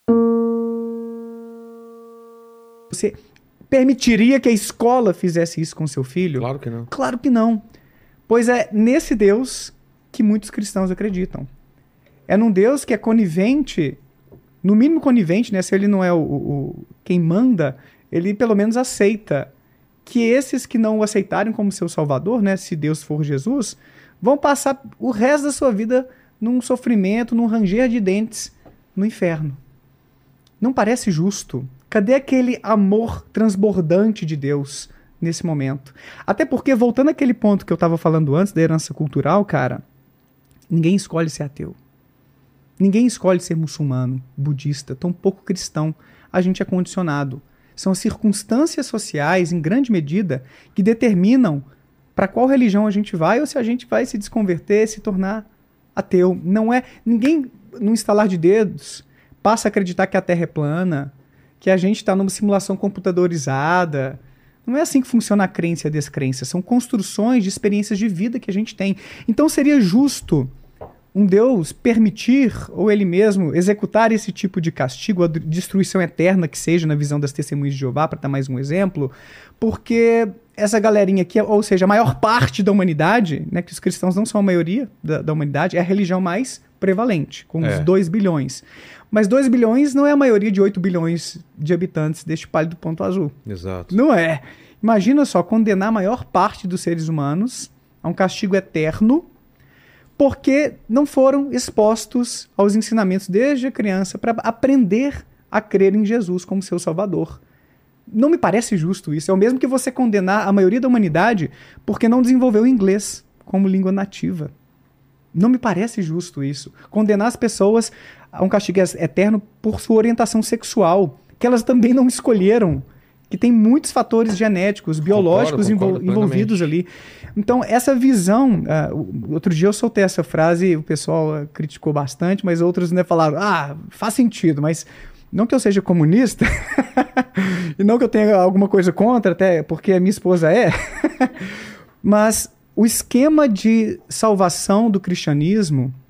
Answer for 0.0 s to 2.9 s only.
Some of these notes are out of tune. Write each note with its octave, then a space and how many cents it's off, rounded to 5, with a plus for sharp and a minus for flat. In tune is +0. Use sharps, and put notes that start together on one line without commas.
A#3 -20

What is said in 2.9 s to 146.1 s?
Você permitiria que a escola fizesse isso com seu filho? Claro que não. Claro que não. Pois é nesse Deus que muitos cristãos acreditam. É num Deus que é conivente, no mínimo conivente, né? Se ele não é o, o- quem manda, ele pelo menos aceita que esses que não o aceitarem como seu salvador, né? Se Deus for Jesus, vão passar o resto da sua vida num sofrimento, num ranger de dentes no inferno. Não parece justo. Cadê aquele amor transbordante de Deus nesse momento? Até porque, voltando àquele ponto que eu estava falando antes da herança cultural, cara, ninguém escolhe ser ateu. Ninguém escolhe ser muçulmano, budista, tampouco cristão. A gente é condicionado. São as circunstâncias sociais, em grande medida, que determinam para qual religião a gente vai ou se a gente vai se desconverter, se tornar ateu. Não é. Ninguém, num instalar de dedos, passa a acreditar que a Terra é plana, que a gente está numa simulação computadorizada. Não é assim que funciona a crença e a descrença. São construções de experiências de vida que a gente tem. Então seria justo um Deus permitir, ou ele mesmo, executar esse tipo de castigo, a destruição eterna que seja na visão das testemunhas de Jeová, para dar mais um exemplo, porque essa galerinha aqui, ou seja, a maior parte da humanidade, né, que os cristãos não são a maioria da, da humanidade, é a religião mais prevalente, com É. uns 2 bilhões. Mas 2 bilhões não é a maioria de 8 bilhões de habitantes deste pálido ponto azul. Exato. Não é. Imagina só condenar a maior parte dos seres humanos a um castigo eterno porque não foram expostos aos ensinamentos desde a criança para aprender a crer em Jesus como seu Salvador. Não me parece justo isso. É o mesmo que você condenar a maioria da humanidade porque não desenvolveu o inglês como língua nativa. Não me parece justo isso. Condenar as pessoas a um castigo eterno por sua orientação sexual, que elas também não escolheram, que tem muitos fatores genéticos, biológicos envol- concordo envolvidos ali. Então, essa visão. o- outro dia eu soltei essa frase, o pessoal ah, criticou bastante, mas outros né, falaram: ah, faz sentido, mas. Não que eu seja comunista, e não que eu tenha alguma coisa contra, até porque a minha esposa é, mas o esquema de salvação do cristianismo